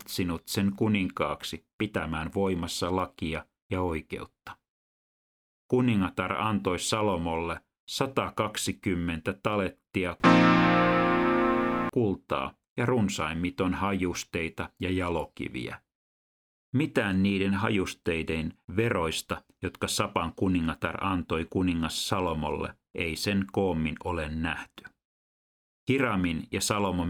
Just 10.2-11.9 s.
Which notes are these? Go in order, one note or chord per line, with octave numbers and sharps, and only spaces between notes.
A#2 F3 C4 D#4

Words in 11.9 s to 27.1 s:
kultaa ja runsain miton hajusteita ja jalokiviä. Mitään niiden hajusteiden veroista, jotka Sapan kuningatar antoi kuningas Salomolle, ei sen koommin ole nähty. Hiramin ja Salomon